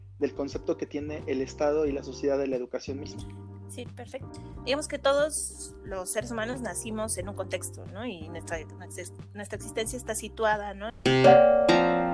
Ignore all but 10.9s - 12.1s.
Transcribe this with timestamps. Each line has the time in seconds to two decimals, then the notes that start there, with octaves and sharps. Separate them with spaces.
11.06 C3
11.24 A#3 C#5 D5 F#5
11.69 F3 C4 A#5